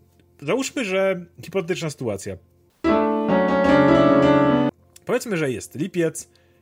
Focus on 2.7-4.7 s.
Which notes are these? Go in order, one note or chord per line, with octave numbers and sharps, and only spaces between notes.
E4
A3 D4
F#3 C#4
C#4
C#4
C#3 D4
E4
D4
C#3
D4
B3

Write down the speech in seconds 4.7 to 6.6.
Powiedzmy, że jest lipiec,